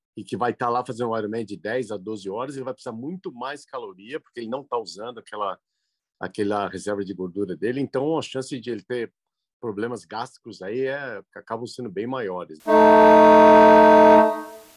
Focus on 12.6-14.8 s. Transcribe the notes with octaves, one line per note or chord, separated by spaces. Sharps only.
A3 D#4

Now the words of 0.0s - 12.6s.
e que vai estar tá lá fazendo um Ironman de 10 a 12 horas, ele vai precisar muito mais caloria, porque ele não está usando aquela, aquela reserva de gordura dele. Então, a chance de ele ter problemas gástricos aí é, acabam sendo bem maiores.